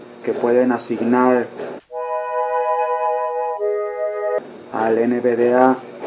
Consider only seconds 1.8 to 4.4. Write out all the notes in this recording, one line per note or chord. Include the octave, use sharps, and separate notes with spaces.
B4 D#5 G#5 B5
G#4 B4 D#5